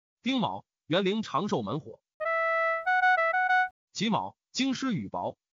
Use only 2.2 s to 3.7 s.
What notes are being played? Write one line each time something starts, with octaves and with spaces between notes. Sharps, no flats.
D#5
E5
F#5
F#5
E5
F#5
F#5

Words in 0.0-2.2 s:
丁卯，元陵长寿门火。